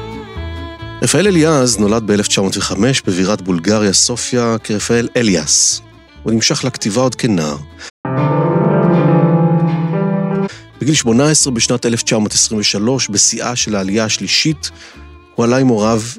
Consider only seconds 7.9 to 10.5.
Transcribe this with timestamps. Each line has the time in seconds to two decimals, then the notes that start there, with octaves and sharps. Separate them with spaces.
8.05 C3
8.17 D3
8.31 E3
8.42 F3
8.52 G3
8.62 A3
8.70 G3
8.80 F3
8.90 E3
8.99 D3
9.08 E3
9.93 G3
10.31 G3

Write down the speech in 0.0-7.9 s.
רפאל אליעז נולד ב-1905 בבירת בולגריה, סופיה, כרפאל אליאס. הוא נמשך לכתיבה עוד כנער.